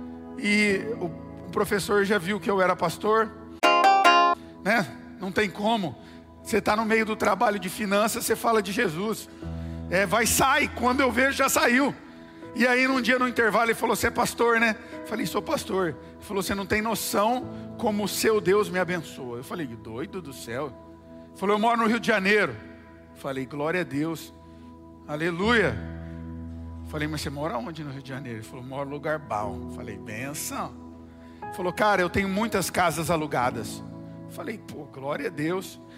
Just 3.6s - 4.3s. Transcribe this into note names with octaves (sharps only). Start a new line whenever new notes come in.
C#3 F3 G#3 F4
G4
C#3 G#3 F4